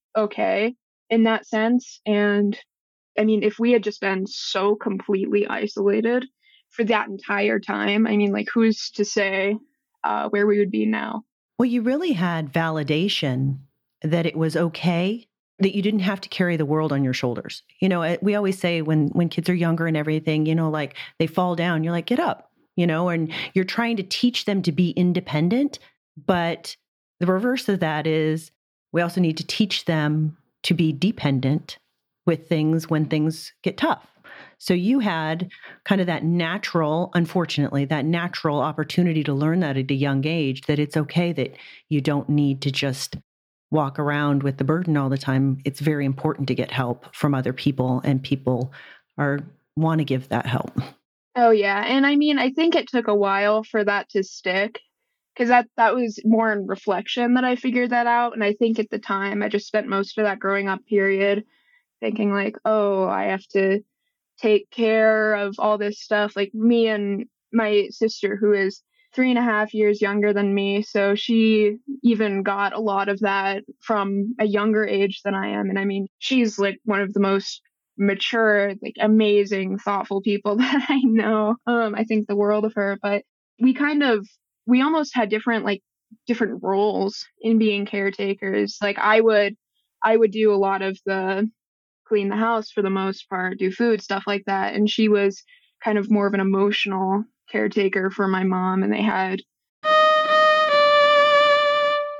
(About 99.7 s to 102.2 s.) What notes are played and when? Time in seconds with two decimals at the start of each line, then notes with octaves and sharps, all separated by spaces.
99.86 D#5
100.28 D#5
100.72 D5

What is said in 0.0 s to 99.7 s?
okay in that sense. And i mean if we had just been so completely isolated for that entire time i mean like who's to say uh, where we would be now well, you really had validation that it was okay that you didn't have to carry the world on your shoulders. You know, eh, we always say when when kids are younger and everything, you know, like they fall down, you're like, "Get up." you know, and you're trying to teach them to be independent. But the reverse of that is we also need to teach them to be dependent with things when things get tough. So you had kind of that natural, unfortunately, that natural opportunity to learn that at a young age that it's okay that you don't need to just walk around with the burden all the time. It's very important to get help from other people and people are want to give that help. Oh yeah, and I mean, I think it took a while for that to stick because that that was more in reflection that I figured that out and I think at the time I just spent most of that growing up period thinking like, "Oh, I have to take care of all this stuff." Like me and my sister who is three and a half years younger than me. So she even got a lot of that from a younger age than I am. And I mean, she's like one of the most mature, like amazing, thoughtful people that I know. Um, I think the world of her, but we kind of, we almost had different, like, different roles in being caretakers. Like I would, I would do a lot of the clean the house for the most part, do food, stuff like that. And she was kind of more of an emotional caretaker for my mom and they had